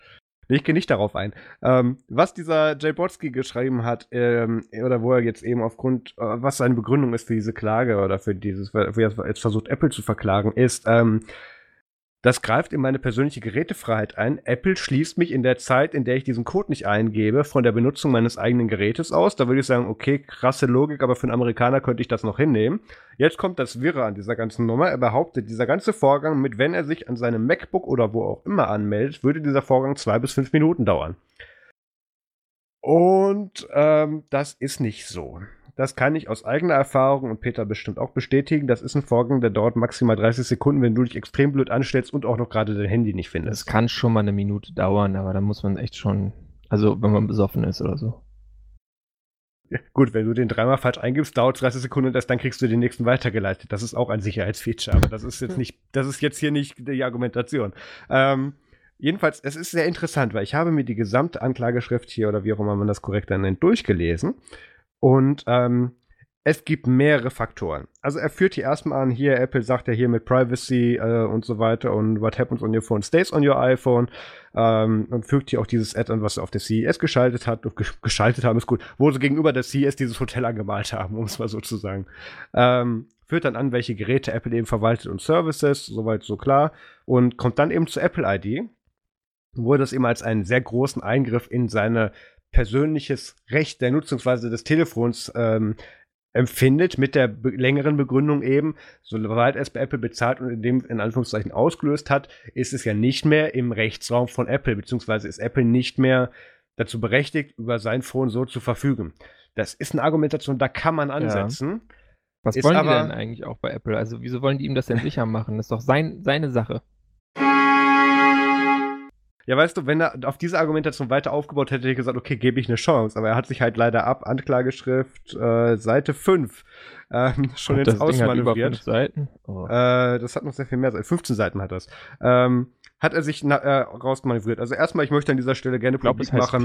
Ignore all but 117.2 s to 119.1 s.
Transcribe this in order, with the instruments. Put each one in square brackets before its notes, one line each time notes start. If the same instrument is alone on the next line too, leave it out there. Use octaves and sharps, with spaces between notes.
[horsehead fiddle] C#4 G#4